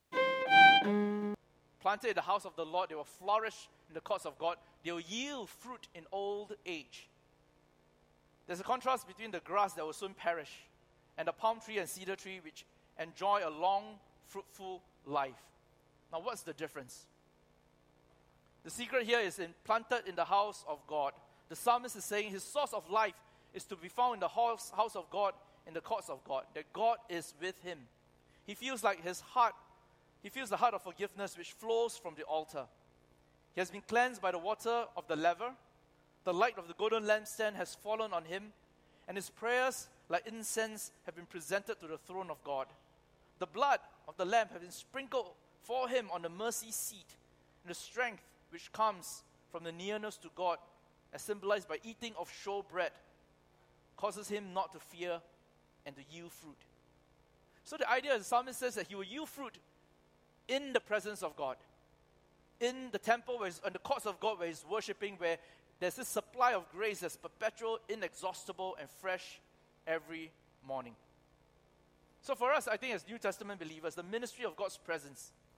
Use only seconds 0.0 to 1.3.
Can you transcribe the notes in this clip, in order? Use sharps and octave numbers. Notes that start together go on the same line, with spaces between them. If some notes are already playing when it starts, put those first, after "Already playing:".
C5
G5
G#3